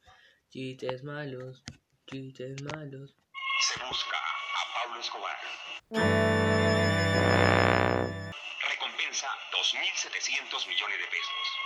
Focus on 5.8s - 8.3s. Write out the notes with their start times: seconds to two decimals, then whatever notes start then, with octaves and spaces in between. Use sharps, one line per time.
5.93 G2 E3 A3 A6
7.14 B1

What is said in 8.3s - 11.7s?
recompensa 2.700 millones de pesos.